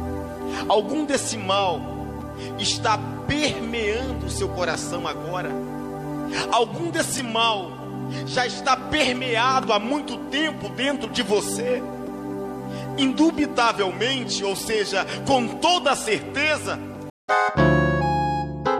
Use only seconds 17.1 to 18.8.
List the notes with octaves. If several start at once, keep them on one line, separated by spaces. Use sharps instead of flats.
G#4 C5 D#5 F#5 G5 A5
D2 F3 E4 C#5
G#5
C4 G#4 A4 B4 C5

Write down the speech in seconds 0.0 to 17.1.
Algum desse mal está permeando o seu coração agora? Algum desse mal já está permeado há muito tempo dentro de você? Indubitavelmente, ou seja, com toda certeza,